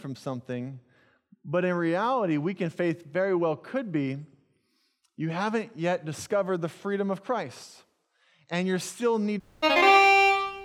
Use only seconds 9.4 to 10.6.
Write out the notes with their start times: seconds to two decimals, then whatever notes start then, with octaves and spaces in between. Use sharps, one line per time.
9.63 D#4
9.69 C#4
9.76 F4
9.82 G4